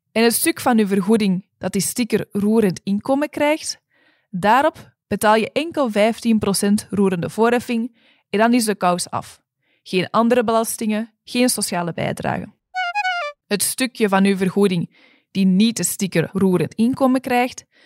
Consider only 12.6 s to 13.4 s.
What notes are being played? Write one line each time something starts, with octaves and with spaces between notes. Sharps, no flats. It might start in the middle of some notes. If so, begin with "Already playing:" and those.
F#5
F5
G#5
F#5
F5
D5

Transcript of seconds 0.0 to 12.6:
En het stuk van uw vergoeding dat die sticker roerend inkomen krijgt, daarop betaal je enkel 15% roerende voorheffing en dan is de kous af. Geen andere belastingen, geen sociale bijdragen.